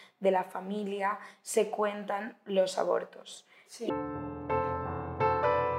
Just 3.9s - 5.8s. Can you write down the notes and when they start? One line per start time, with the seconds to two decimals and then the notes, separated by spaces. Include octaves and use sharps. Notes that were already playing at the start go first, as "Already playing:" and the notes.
Already playing: E1 D2 D3 A4 C5
4.15 E1
4.49 F1 A4 C5
4.86 E2
5.20 B2 A4 C5
5.43 B4 D5